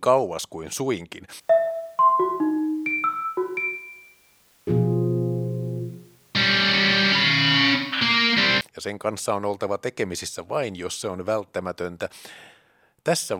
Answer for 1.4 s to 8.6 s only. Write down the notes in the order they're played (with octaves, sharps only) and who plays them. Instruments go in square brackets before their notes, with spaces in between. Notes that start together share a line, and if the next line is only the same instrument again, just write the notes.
[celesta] E5
C6
F#4
D#4
D7
E6
F#4
D7
[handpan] B2 F3 F4 G#4
[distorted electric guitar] G3 C#4
C#4 B5
A#3
G3 C4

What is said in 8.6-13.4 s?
ja sen kanssa on oltava tekemisissä vain, jos se on välttämätöntä. Tässä